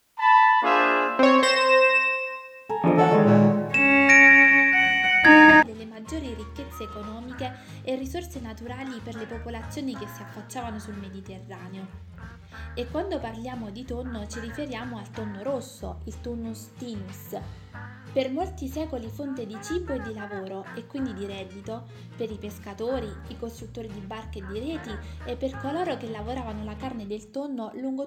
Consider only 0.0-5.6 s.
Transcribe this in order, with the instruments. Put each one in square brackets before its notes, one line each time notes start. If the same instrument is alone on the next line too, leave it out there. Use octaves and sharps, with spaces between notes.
[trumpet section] A5 B5
A#3 D4 F4 G#4 C5 E5
[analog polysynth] C4 C#5
C5 A#6 E7
[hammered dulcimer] A4 G#5 A#5
[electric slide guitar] E2 D3 F3 [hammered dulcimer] A#4 D#5
[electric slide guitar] E3 C#5 F#5 [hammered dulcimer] F#4 [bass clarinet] A4
[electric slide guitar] D#3 G#3 [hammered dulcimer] C#5 D5
[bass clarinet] A#2
[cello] C#4 [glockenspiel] E7
[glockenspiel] A#6 D7
[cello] F#5
[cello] D#4 [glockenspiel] G#6